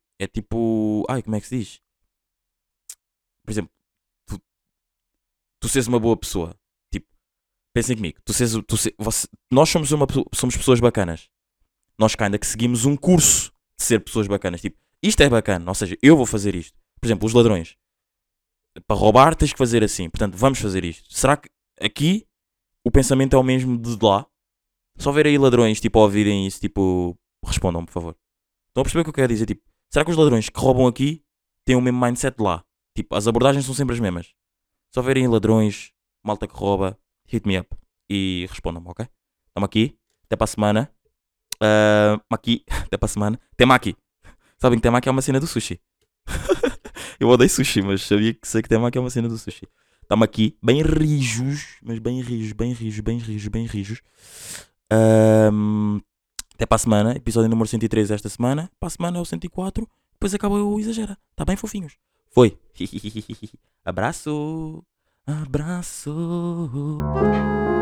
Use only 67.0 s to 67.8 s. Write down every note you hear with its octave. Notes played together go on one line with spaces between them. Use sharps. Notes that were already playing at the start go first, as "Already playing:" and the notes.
Already playing: D2 D3
G4
G#3 G#4
F4